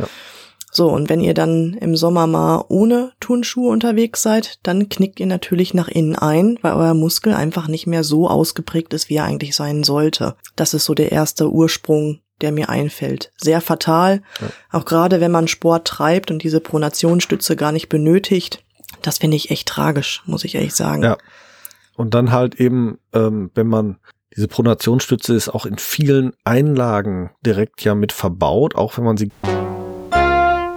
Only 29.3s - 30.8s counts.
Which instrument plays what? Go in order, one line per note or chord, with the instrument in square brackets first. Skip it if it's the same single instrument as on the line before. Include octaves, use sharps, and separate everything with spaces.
[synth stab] G2 F#3
[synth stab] C#2 A6 [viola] F4 [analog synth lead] F5